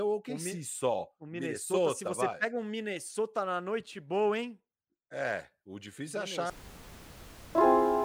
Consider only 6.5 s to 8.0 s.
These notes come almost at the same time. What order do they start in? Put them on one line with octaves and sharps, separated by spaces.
E4 F4 G#4 C4